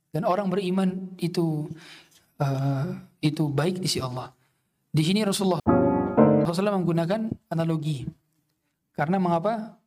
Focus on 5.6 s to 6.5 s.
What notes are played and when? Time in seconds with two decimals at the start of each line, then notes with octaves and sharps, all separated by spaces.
5.66 D#1 G2 B2 F3 C#4 D#6
6.17 D3 A3 A#3 D4 D#4 C5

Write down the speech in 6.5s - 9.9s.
SAW menggunakan analogi karena mengapa?